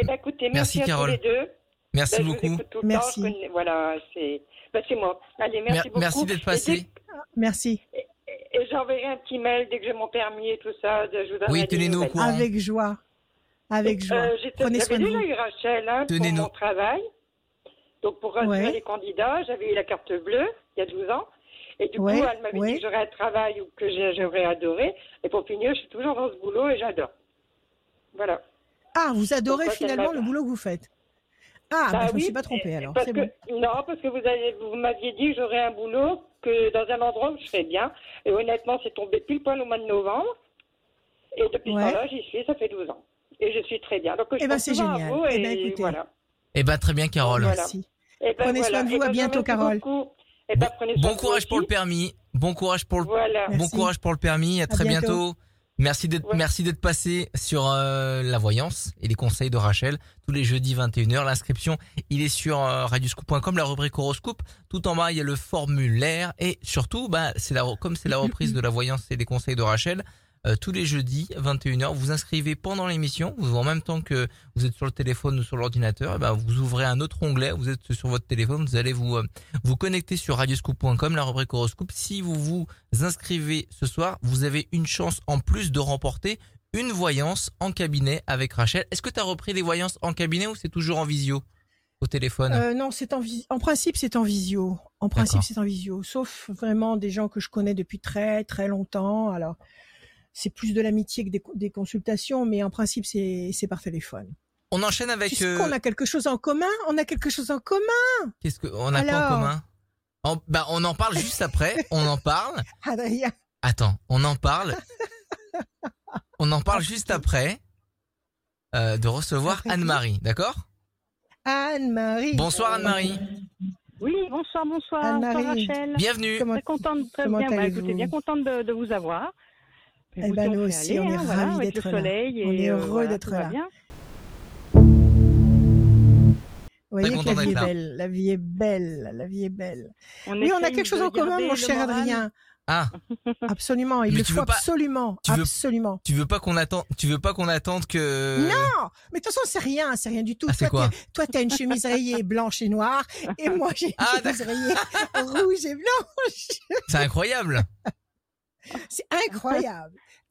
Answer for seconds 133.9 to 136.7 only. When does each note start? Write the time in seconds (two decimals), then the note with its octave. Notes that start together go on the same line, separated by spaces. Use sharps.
134.74 G#1 D2 A2